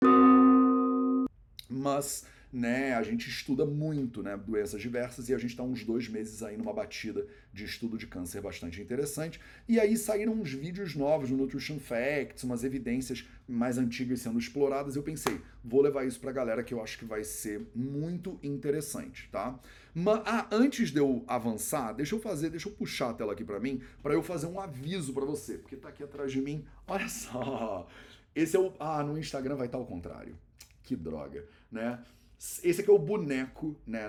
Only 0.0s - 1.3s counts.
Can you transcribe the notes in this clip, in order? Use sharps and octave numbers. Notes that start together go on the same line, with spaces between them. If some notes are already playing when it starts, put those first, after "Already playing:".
C4 F#4 A#4 D#6